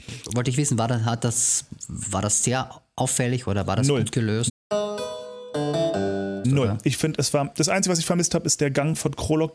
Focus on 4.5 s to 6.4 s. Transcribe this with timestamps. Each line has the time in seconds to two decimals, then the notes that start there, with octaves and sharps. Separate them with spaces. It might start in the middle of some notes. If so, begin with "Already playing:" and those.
4.71 G#3
4.98 B4
5.55 D3
5.74 E3
5.94 G2